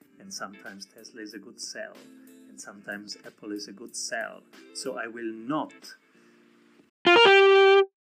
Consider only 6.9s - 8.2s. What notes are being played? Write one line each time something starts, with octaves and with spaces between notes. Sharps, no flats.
F4
A#4
G4